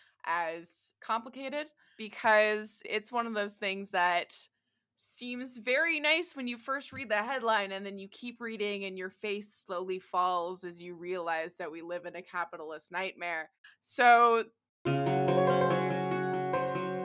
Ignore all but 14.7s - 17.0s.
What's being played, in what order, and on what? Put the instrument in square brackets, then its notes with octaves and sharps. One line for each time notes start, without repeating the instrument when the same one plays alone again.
[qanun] C#3 [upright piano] F4
[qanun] F#3
[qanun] F#3 [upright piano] C5
[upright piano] C#5
[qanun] C#4 [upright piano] C5
[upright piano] C5
[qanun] F#3 [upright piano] C#5
[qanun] F#3
F#4
F#3
[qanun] F#3 [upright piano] C5
[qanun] F#3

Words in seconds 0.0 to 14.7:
as complicated because it's one of those things that seems very nice when you first read the headline and then you keep reading and your face slowly falls as you realize that we live in a capitalist nightmare. So,